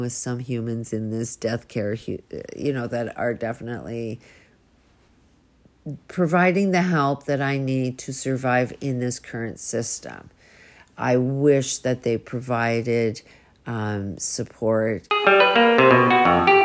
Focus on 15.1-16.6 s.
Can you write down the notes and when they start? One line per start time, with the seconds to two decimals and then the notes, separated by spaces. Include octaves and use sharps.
15.11 G#4
15.27 G3
15.40 B4
15.56 A#3
15.78 C3
15.91 B2
16.11 F#4
16.25 F2
16.47 G4